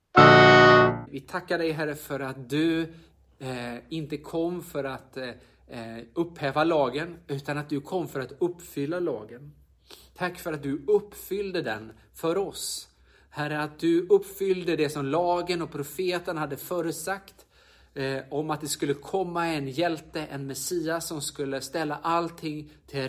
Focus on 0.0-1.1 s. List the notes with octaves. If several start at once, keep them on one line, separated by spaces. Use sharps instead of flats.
A#1 D3 F#4 D#5 F#5 E6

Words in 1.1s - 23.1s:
Vi tackar dig Herre för att du eh, inte kom för att eh, eh, upphäva lagen, utan att du kom för att uppfylla lagen. Tack för att du uppfyllde den för oss. Herre, att du uppfyllde det som lagen och profeten hade förutsagt eh, om att det skulle komma en hjälte, en Messias som skulle ställa allting till